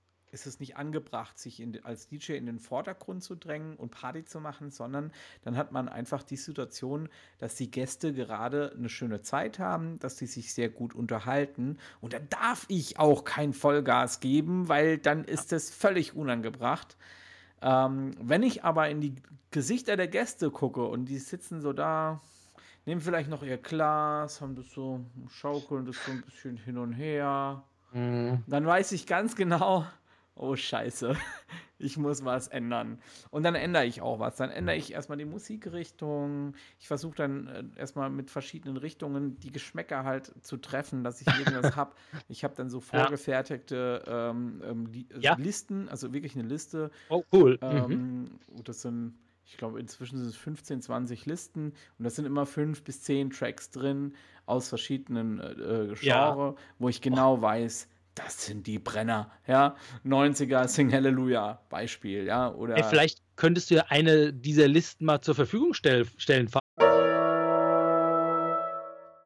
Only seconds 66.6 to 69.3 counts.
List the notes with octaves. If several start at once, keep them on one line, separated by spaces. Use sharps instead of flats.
E3 A#4 C#5 D5 E5